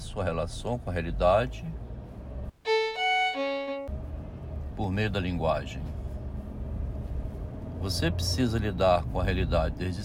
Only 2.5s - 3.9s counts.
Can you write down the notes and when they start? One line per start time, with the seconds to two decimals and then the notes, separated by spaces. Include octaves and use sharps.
2.66 A4
2.97 F#5
3.36 C#4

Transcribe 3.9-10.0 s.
por meio da linguagem. Você precisa lidar com a realidade desde